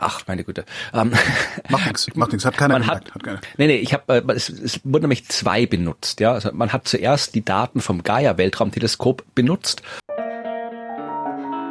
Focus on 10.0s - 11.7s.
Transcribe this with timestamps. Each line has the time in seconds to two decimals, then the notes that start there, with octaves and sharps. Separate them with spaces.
10.09 D5
10.18 A#3 E5
10.44 A#3 E5
10.72 A#3
10.89 G5
10.98 D3
11.08 A#5
11.25 C#3 F#5
11.43 A#5
11.52 E4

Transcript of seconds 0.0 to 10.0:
Ach, meine Güte. Ähm, Macht nichts, macht nichts, hat keiner man gemerkt. hat, Hat keiner. nee, nee, ich habe, äh, es, es wurden nämlich zwei benutzt, ja. Also man hat zuerst die Daten vom Gaia Weltraumteleskop benutzt